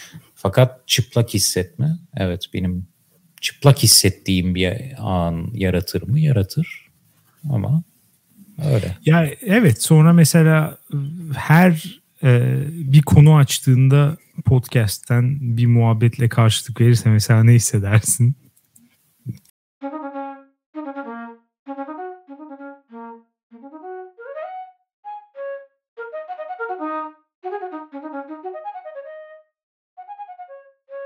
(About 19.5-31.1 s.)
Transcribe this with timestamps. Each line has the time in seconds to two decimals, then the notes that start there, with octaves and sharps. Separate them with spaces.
19.82 C#4
19.92 D#4
20.02 C#4
20.13 C#4
20.74 D#4
20.85 C#4
20.95 C#4
21.05 A#3
21.67 C#4
21.77 C#4
21.87 D#4
21.97 F#4
22.28 C#4
22.38 D#4
22.49 C#4
22.59 C#4
22.90 A#3
23.51 A#3
23.62 C#4
23.71 D#4
23.82 F#4
24.18 A#4
24.26 C#5
24.35 D#5
24.43 F#5
25.05 G#5
25.36 C#5
25.97 A#4
26.12 D#5
26.28 F#5
26.38 D#5
26.48 F#5
26.59 A#4
26.69 F#4
26.79 D#4
27.43 F#4
27.51 G#4
27.61 F#4
27.72 D#4
27.92 C#4
28.02 D#4
28.12 C#4
28.28 D#4
28.43 F#4
28.54 D#5
28.64 G#5
28.74 F#5
28.85 D#5
28.95 C#5
29.05 D#5
29.97 F#5
30.07 G#5
30.18 G#5
30.28 F#5
30.38 F#5
30.48 C#5
30.89 C#5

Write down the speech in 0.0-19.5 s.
Fakat çıplak hissetme evet benim çıplak hissettiğim bir an yaratır mı? Yaratır. Ama öyle. Ya evet sonra mesela her e, bir konu açtığında podcast'ten bir muhabbetle karşılık verirse mesela ne hissedersin?